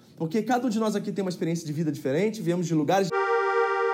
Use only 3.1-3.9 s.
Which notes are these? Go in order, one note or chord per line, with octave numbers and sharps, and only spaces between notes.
G4 A#4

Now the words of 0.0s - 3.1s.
Porque cada um de nós aqui tem uma experiência de vida diferente, viemos de lugares